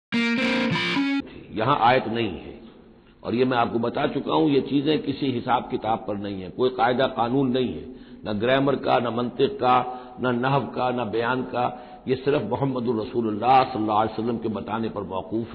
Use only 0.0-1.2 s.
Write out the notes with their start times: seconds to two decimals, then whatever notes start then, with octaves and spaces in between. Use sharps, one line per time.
0.14 A#3
0.38 A#3 C4
0.71 F3 B5
0.96 C#4